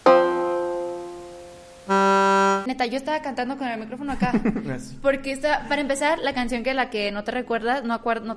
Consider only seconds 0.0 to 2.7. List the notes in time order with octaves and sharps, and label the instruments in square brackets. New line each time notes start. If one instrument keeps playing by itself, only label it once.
[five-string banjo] F3 C4
[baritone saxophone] G3